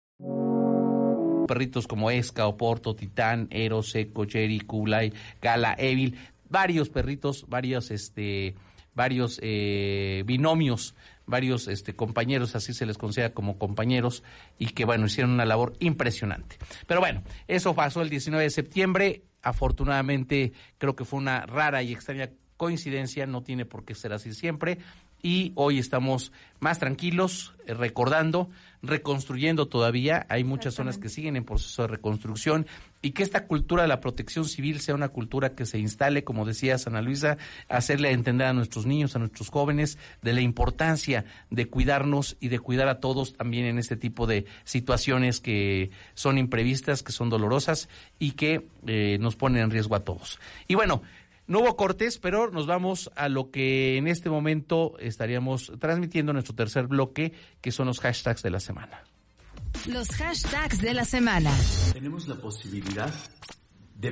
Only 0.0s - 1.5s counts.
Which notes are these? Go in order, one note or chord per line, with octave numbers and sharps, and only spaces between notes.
C#3 F#3 A#3
E3 G#3 C#4 E4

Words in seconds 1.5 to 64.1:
perritos como Esca, Oporto, Titán, Eros, Seco, Jerry, Kublai, Gala, Evil, varios perritos, varios, este, varios eh, binomios, varios este, compañeros, así se les considera como compañeros, y que bueno, hicieron una labor impresionante. Pero bueno, eso pasó el 19 de septiembre, afortunadamente creo que fue una rara y extraña coincidencia, no tiene por qué ser así siempre, y hoy estamos más tranquilos, eh, recordando, reconstruyendo todavía. Hay muchas zonas que siguen en proceso de reconstrucción y que esta cultura de la protección civil sea una cultura que se instale, como decía Ana Luisa, hacerle entender a nuestros niños, a nuestros jóvenes, de la importancia de cuidarnos y de cuidar a todos también en este tipo de situaciones que son imprevistas, que son dolorosas y que eh, nos ponen en riesgo a todos. Y bueno, no hubo cortes, pero nos vamos a lo que en este momento estaríamos transmitiendo nuestro tercer bloque, que son los hashtags de la semana. Los hashtags de la semana. Tenemos la posibilidad de